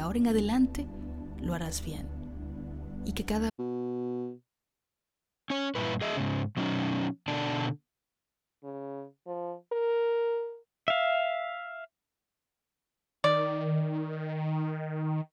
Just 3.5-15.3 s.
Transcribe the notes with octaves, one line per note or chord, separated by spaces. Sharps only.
B2
C#4 C#5
G2 A#2 E4 B4
G#4 D#5 E5
G#2 C#3
B2 F#3 C#4 D#4
B2 D3 D4 D5 A5
C#3
F3
A#4
E5 F5
D#3 D5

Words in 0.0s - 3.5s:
ahora en adelante lo harás bien y que cada